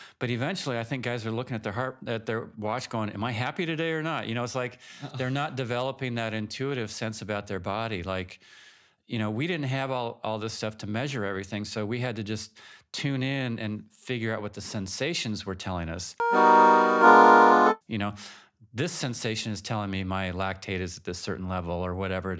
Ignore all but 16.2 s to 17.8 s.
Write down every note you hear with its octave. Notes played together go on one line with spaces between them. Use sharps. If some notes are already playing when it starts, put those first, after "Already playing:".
Already playing: A#4
G3 B3 D#4 F#4
G#3 B3 D4 F4
A4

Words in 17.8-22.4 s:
You know, this sensation is telling me my lactate is at this certain level or whatever it